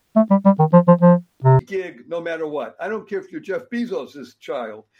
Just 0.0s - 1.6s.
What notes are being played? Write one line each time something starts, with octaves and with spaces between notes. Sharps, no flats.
A3
G3
G3
D#3
F3
F3
F3
C3